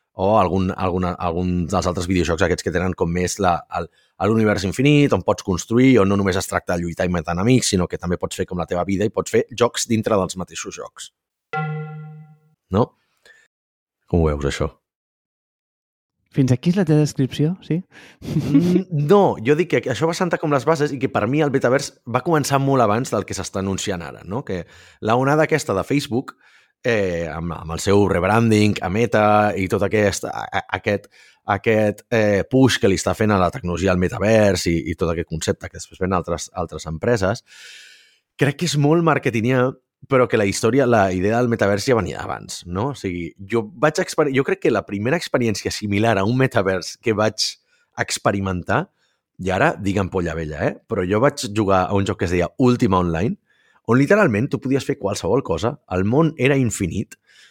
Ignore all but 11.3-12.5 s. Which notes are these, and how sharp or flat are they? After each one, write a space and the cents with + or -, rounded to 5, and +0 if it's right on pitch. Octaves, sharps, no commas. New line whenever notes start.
D#3 -20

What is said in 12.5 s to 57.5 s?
No? Com ho veus, això? Fins aquí és la teva descripció, sí? Mm, No, jo dic que això va sentar com les bases i que per mi el Betavers va començar molt abans del que s'està anunciant ara, no? Que la onada aquesta de Facebook, eh, amb, amb el seu rebranding, a Meta i tot aquest, a, a- aquest, aquest eh, push que li està fent a la tecnologia al metavers i, i tot aquest concepte que després ven altres, altres empreses, crec que és molt marketingià, però que la història, la idea del metavers ja venia abans, no? O sigui, jo vaig jo crec que la primera experiència similar a un metavers que vaig experimentar, i ara digue'm polla vella, eh? però jo vaig jugar a un joc que es deia Ultima Online, on literalment tu podies fer qualsevol cosa, el món era infinit,